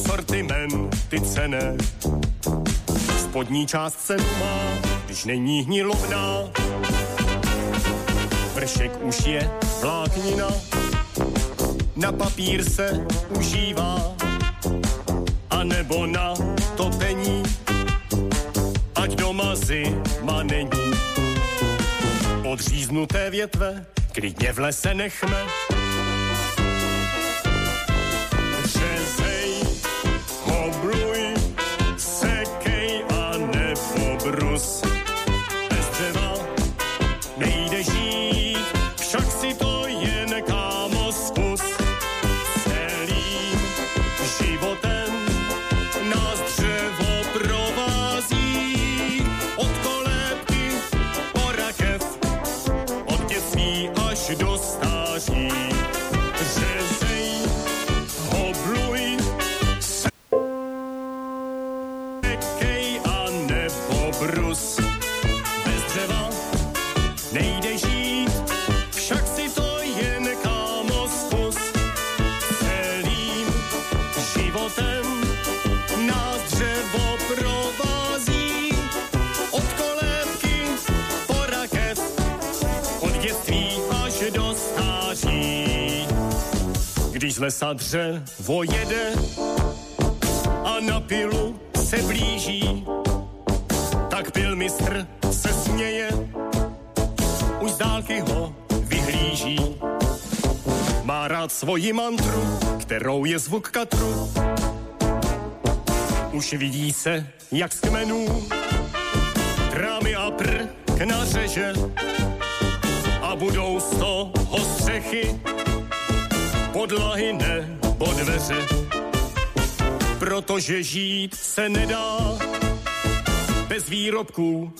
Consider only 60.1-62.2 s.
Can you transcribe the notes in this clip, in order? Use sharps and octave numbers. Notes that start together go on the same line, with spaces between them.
C4 C5